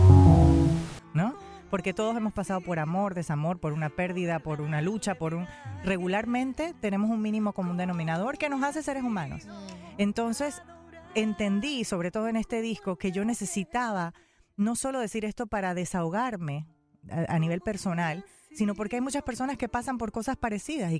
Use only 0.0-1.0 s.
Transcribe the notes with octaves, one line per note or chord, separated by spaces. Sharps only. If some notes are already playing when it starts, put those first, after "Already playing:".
Already playing: F#2 F#3
C#3
D#2 E3
C#3